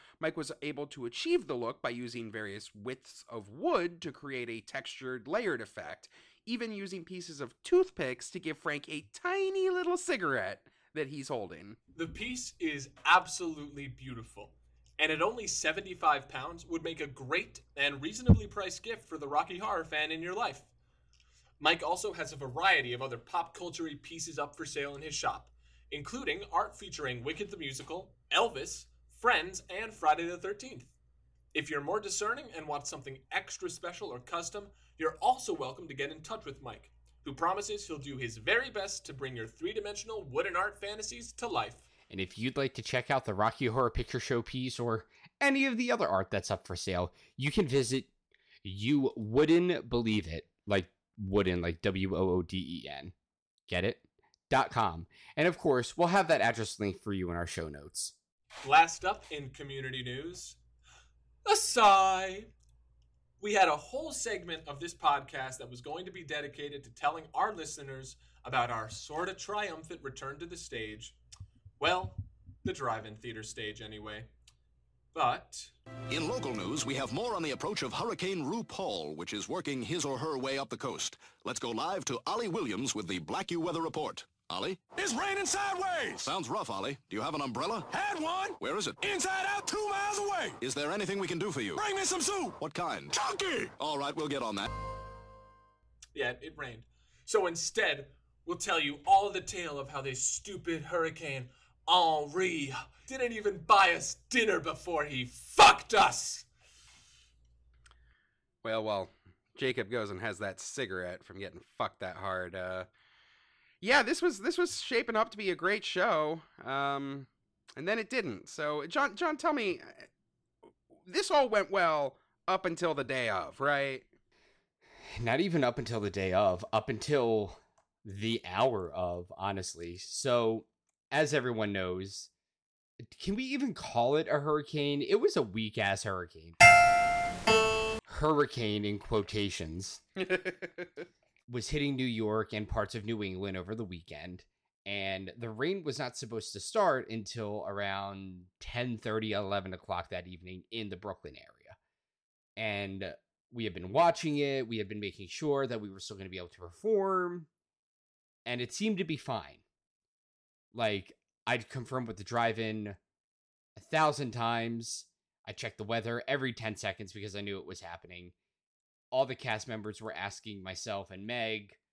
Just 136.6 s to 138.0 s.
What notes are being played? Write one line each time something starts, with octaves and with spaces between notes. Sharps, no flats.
E5 F5 G5 A5
A3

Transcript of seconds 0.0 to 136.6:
Mike was able to achieve the look by using various widths of wood to create a textured, layered effect, even using pieces of toothpicks to give Frank a tiny little cigarette that he's holding. The piece is absolutely beautiful, and at only 75 pounds would make a great and reasonably priced gift for the Rocky Horror fan in your life. Mike also has a variety of other pop culture pieces up for sale in his shop, including art featuring Wicked the Musical, Elvis, Friends, and Friday the 13th. If you're more discerning and want something extra special or custom, you're also welcome to get in touch with Mike, who promises he'll do his very best to bring your three dimensional wooden art fantasies to life. And if you'd like to check out the Rocky Horror Picture Show piece or any of the other art that's up for sale, you can visit You Wooden Believe It, like wooden, like W O O D E N. Get it? Dot com. And of course, we'll have that address link for you in our show notes. Last up in community news, a sigh. We had a whole segment of this podcast that was going to be dedicated to telling our listeners about our sort of triumphant return to the stage. Well, the drive in theater stage, anyway. But. In local news, we have more on the approach of Hurricane RuPaul, which is working his or her way up the coast. Let's go live to Ollie Williams with the Black U Weather Report. Ollie? It's raining sideways. Sounds rough, Ollie. Do you have an umbrella? Had one. Where is it? Inside out, two miles away. Is there anything we can do for you? Bring me some soup. What kind? Chunky. All right, we'll get on that. Yeah, it rained. So instead, we'll tell you all the tale of how this stupid hurricane Henri didn't even buy us dinner before he fucked us. Well, well, Jacob goes and has that cigarette from getting fucked that hard. Uh, yeah, this was this was shaping up to be a great show, um, and then it didn't. So, John, John, tell me, this all went well up until the day of, right? Not even up until the day of, up until the hour of, honestly. So, as everyone knows, can we even call it a hurricane? It was a weak ass hurricane.